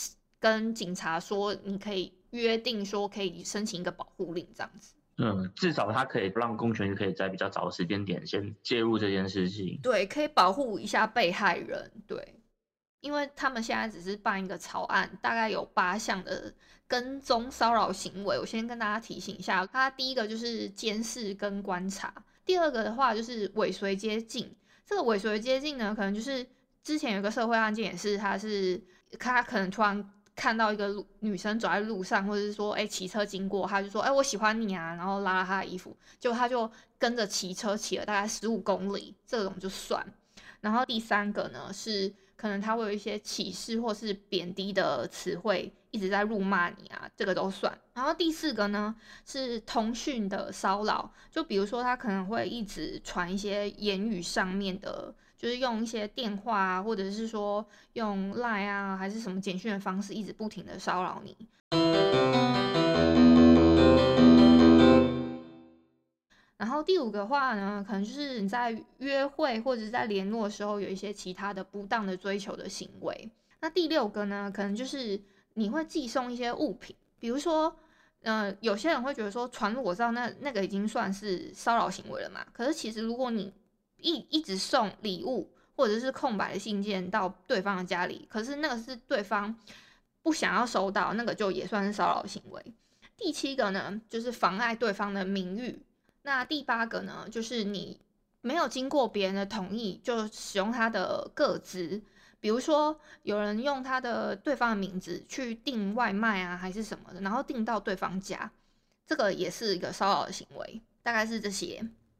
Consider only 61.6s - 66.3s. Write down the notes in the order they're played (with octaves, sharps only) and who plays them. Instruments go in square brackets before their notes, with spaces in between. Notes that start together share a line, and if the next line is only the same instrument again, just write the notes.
[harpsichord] E3
G3
C3
B3
G3
E3
E2
E2
E2
E2
C3
G3
E2
G3
E2
C3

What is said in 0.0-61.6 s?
跟警察说，你可以约定说可以申请一个保护令这样子。嗯，至少它可以让公权可以在比较早的时间点先介入这件事情。对，可以保护一下被害人。对，因为他们现在只是办一个草案，大概有八项的跟踪骚扰行为。我先跟大家提醒一下，它第一个就是监视跟观察，第二个的话就是尾随接近。这个尾随接近呢，可能就是之前有个社会案件，也是他是他可能突然。看到一个路女生走在路上，或者是说，哎、骑车经过，他就说，哎、我喜欢你啊，然后拉了她的衣服，结果他就跟着骑车骑了大概十五公里，这种就算。然后第三个呢是可能他会有一些歧视或是贬低的词汇一直在辱骂你啊，这个都算。然后第四个呢 是通讯的骚扰，就比如说他可能会一直传一些言语上面的，就是用一些电话啊，或者是说用 lie 啊，还是什么简讯的方式，一直不停的骚扰你。